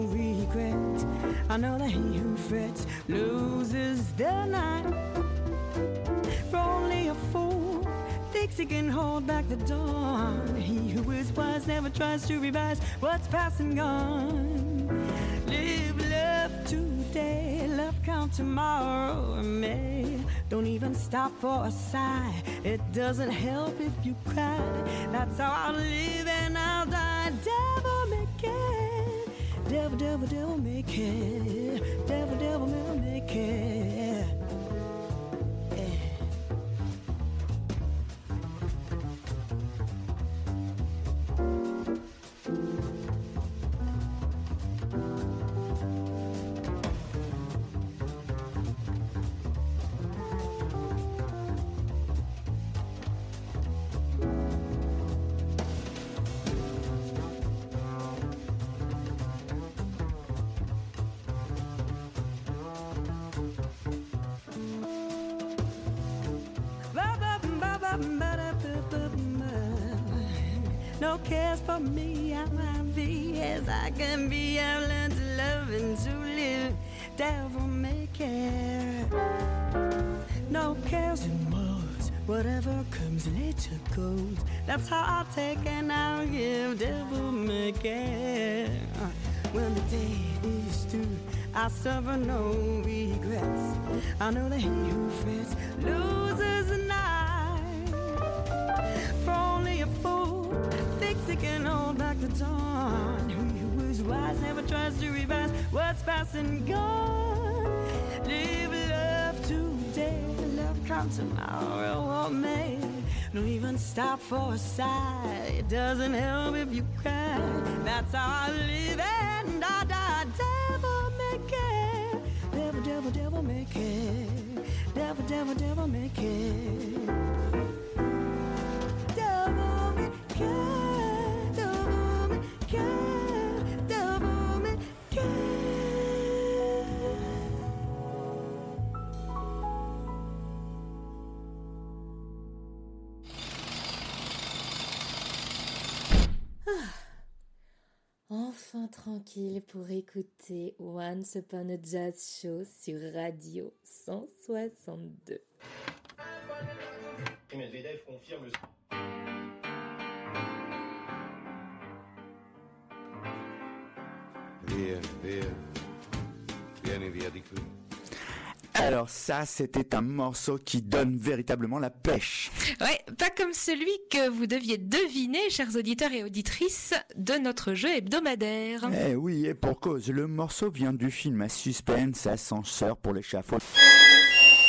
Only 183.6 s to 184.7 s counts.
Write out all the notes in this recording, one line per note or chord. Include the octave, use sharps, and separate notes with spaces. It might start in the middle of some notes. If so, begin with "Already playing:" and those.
G#6 B6
F7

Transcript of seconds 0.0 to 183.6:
regret. I know that he who frets loses the night. For only a fool thinks he can hold back the dawn. He who is wise never tries to revise what's past and gone. Live love today, love count tomorrow and May. Don't even stop for a sigh. It doesn't help if you cry. That's how I'll live and I'll die. Devil may care. Devil, devil, devil may care. Devil, devil, devil make care. Cares for me, I'm happy as I can be. I've learned to love and to live. Devil may care. No cares and woes. Whatever comes later goes. That's how I'll take and I'll give. Devil may care. When the day is through, I suffer no regrets. I know that he who frets loses the night. For only a fool he can hold back the dawn. Who is wise never tries to revise what's past and gone. Live love today, love come tomorrow oh or May. Don't even stop for a sigh. It doesn't help if you cry. That's how I live and I die. Devil may care. Devil, devil, devil may care. Devil, devil, devil may care. Enfin tranquille pour écouter Once Upon a Jazz Show sur Radio 162. Medvedev confirme le... Via, via. Vieni via di qui. Alors ça, c'était un morceau qui donne véritablement la pêche. Ouais, pas comme celui que vous deviez deviner, chers auditeurs et auditrices, de notre jeu hebdomadaire. Eh oui, et pour cause, le morceau vient du film à suspense Ascenseur pour l'échafaud